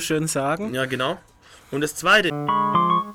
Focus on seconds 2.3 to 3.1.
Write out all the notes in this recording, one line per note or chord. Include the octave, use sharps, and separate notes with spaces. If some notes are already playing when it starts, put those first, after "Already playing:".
Already playing: D3
G#3 B5 C#6
F3 C6 D6
C#6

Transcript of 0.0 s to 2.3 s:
schön sagen. Ja, genau. Und das zweite